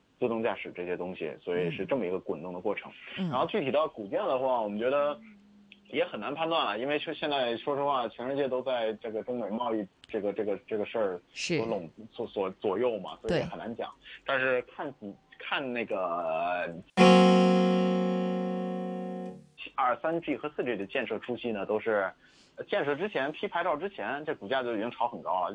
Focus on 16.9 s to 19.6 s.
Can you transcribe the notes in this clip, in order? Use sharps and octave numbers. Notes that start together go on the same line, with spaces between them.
F#3 A#3 C4 C#4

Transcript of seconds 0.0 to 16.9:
自动驾驶这些东西，所以是这么一个滚动的过程。嗯然后具体到股价的话，我们觉得也很难判断了，因为说现在说实话，全世界都在这个中美贸易这个这个这个事儿是所垄所所左右嘛，所以也很难讲。但是看几看那个